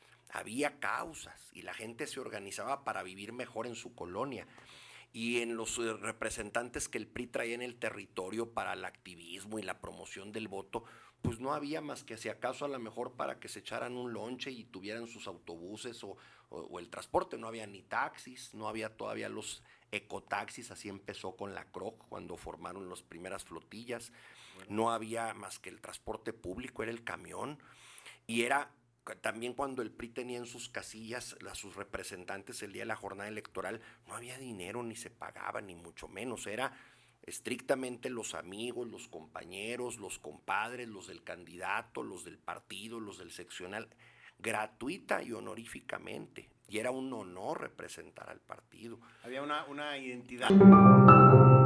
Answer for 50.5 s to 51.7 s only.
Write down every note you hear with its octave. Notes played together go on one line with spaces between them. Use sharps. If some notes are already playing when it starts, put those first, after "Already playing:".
Already playing: G3
G3
D6
C3
C3 E6
C3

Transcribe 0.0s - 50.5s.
había causas y la gente se organizaba para vivir mejor en su colonia. Y en los representantes que el PRI traía en el territorio para el activismo y la promoción del voto, pues no había más que si acaso a lo mejor para que se echaran un lonche y tuvieran sus autobuses o, o, o el transporte, no había ni taxis, no había todavía los ecotaxis, así empezó con la CROC cuando formaron las primeras flotillas. No había más que el transporte público, era el camión. Y era también cuando el PRI tenía en sus casillas a sus representantes el día de la jornada electoral, no había dinero ni se pagaba, ni mucho menos. Era estrictamente los amigos, los compañeros, los compadres, los del candidato, los del partido, los del seccional, gratuita y honoríficamente y era un honor representar al partido. Había una, una, identidad.